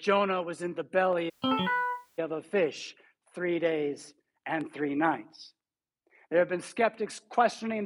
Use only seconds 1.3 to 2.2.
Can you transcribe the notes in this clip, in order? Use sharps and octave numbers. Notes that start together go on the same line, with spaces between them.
C4
A4
F#3
B4